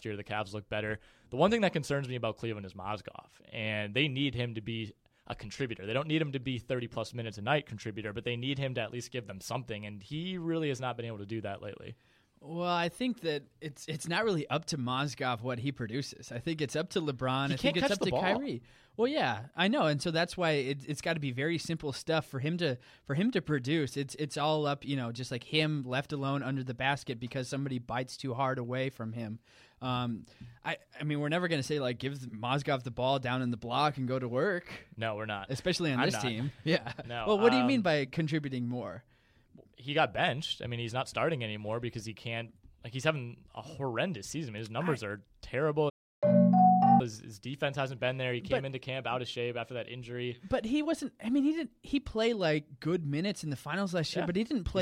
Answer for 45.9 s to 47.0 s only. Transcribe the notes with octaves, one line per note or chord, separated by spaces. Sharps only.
C3 F#3 A#3 D5
F#5
C3 F#3 A#3 G5